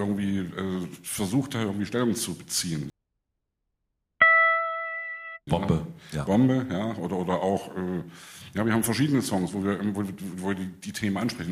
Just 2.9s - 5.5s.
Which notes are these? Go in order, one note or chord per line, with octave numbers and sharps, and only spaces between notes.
E5